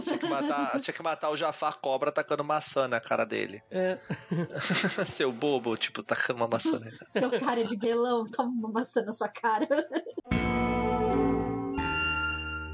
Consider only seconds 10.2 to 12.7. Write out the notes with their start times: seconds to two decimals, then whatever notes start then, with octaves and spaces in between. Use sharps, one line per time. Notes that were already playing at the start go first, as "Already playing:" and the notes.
10.31 A#1 G#2 A#3 B3 A4 C#7
11.10 C#4 G4
11.78 D#2 A5 F6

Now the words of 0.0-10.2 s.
Tinha que matar, tinha que matar o Jafar Cobra tacando maçã na cara dele. É. Seu bobo, tipo, tacando uma maçã nele. Seu cara de belão, toma uma maçã na sua cara.